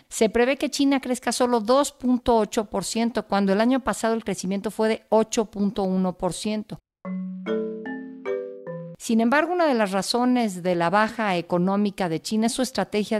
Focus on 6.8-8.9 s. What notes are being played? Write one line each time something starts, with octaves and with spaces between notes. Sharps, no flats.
F#3
A3 E4 A4 D5
C4
G4 B4 D5
E3